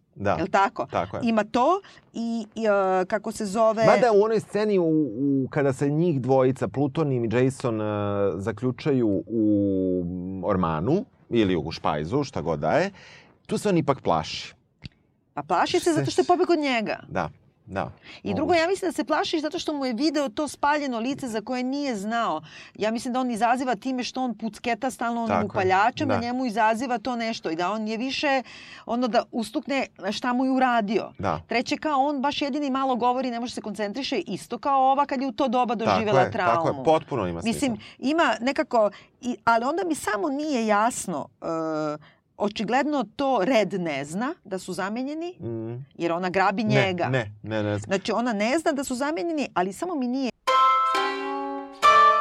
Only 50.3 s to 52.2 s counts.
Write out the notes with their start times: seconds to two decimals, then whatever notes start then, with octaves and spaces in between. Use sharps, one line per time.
50.47 C5 E5 C6
50.95 C#4 G4
51.82 A3 D5 D#5 D6